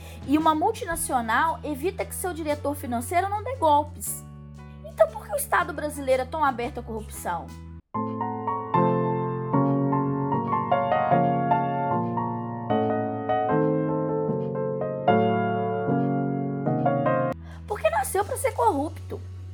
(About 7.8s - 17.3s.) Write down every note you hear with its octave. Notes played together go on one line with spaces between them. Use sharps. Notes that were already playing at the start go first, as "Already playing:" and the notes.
A2 A3 C4 A5 C6
F#5 A#5
A#5 C#6
C3 F3 A3 C4 A5 C6
C#3 F#3 A#3 C#4 A#5 C#6
A5 C6
A2 F#3 A#3 A#5 C#6
C#6
A5 C6
C#5 F5
D#5 F#5
C#3 F3 A#3 C#5 F5
F5 A5
A#2 F3 A#3 A5 C6
A#5 C#6
A2 A3 C#4 D#5 F#5
D#5 F#5
D#5 F#5
D#3 A3 C4 A4 C5
A4 C5
A4 C5
C#3 F#3 A#3 C#4 A4 C5
A4 C5
C5 D#5
A2 F#3 A3 C#5 F5
C#3 F#3 A#3 C#4
C3 D#3 A#3 C#4 D#5 F#5
C#5 F5
C5 D#5